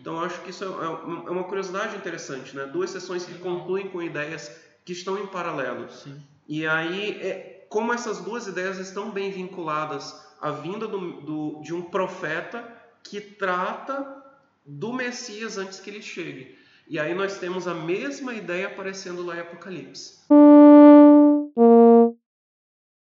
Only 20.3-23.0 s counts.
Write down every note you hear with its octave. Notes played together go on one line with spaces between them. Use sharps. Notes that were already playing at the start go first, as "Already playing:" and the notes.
Already playing: D4
A#3